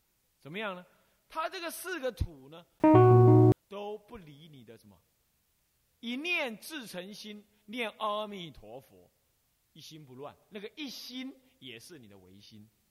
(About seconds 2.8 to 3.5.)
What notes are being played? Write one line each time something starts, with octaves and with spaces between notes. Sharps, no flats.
D#4
A#2 F#4
A#2
D#4